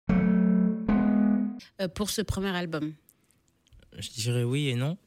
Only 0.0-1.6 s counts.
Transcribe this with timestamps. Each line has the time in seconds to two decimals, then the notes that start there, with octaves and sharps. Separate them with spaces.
0.09 F#3 A3
0.89 G#3 B3